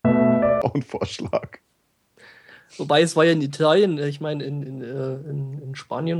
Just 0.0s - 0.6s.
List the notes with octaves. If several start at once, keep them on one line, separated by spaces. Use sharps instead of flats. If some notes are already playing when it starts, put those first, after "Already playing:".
B2 A3 E5
D5